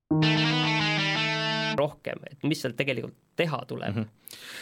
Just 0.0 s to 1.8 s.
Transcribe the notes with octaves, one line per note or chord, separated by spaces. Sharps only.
D#3
A3
A3
A#3
B3
A3
G#3
G3
A3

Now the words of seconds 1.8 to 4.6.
rohkem, et mis sealt tegelikult teha tuleb mm. -hmm.